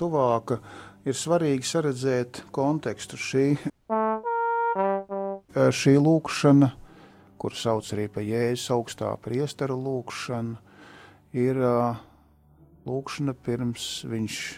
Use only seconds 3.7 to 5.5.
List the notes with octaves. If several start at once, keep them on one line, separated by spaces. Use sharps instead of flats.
A3
A#4
G3
G3